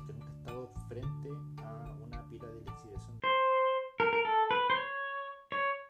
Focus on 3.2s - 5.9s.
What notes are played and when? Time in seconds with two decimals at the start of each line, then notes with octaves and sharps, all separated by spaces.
3.24 C5
4.00 A#4
4.13 A#4
4.25 A4
4.51 B4
4.70 C5
4.75 C#5
5.52 C#5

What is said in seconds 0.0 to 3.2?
es que nunca he estado frente a de lixiviación